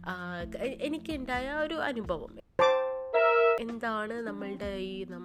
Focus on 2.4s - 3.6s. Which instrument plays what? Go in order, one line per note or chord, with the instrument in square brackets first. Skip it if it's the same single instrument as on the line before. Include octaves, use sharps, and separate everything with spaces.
[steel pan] C5 A5 D6
[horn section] A#4 E5